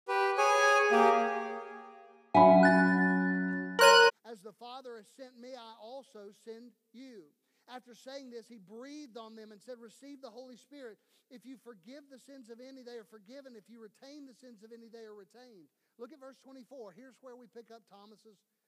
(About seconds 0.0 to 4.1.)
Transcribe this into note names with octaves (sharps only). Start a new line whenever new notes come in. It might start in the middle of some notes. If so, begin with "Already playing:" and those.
G4 B4
G#4 C#5 G#5
A#3 G4 G#4
F#3 C#4 E5 F#5 G#5 B5
F#6 A6
A#4 C#5 C6 F#6 D#7 F#7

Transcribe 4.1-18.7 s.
As the Father has sent me, I also send you. After saying this, he breathed on them and said, Receive the Holy Spirit. If you forgive the sins of any, they are forgiven. If you retain the sins of any, they are retained. Look at verse 24. Here's where we pick up Thomas's